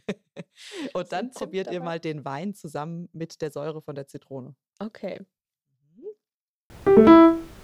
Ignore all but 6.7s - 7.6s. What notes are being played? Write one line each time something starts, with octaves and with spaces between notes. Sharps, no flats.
G4
A3
E4